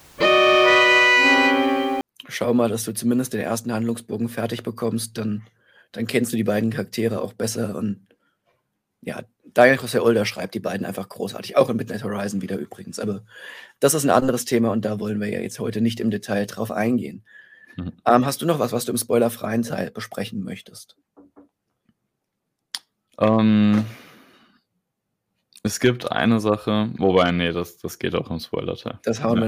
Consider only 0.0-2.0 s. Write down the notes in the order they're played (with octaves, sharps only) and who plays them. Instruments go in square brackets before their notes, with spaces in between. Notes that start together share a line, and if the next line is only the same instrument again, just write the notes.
[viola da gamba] F#4 D5 D#5
[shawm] B4
[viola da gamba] C4 C#4 G4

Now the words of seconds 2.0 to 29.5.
Schau mal, dass du zumindest den ersten Handlungsbogen fertig bekommst, dann dann kennst du die beiden Charaktere auch besser und ja, Daniel José Older schreibt die beiden einfach großartig, auch in Midnight Horizon wieder übrigens. Aber das ist 'n anderes Thema und da wollen wir ja jetzt heute nicht im Detail drauf eingehen. Mhm. Ähm, hast du noch was, was du im spoilerfreien Teil besprechen möchtest? Ähm es gibt eine Sache wobei, ne, das das geht auch im Spoilerteil. Das hauen wir Ja.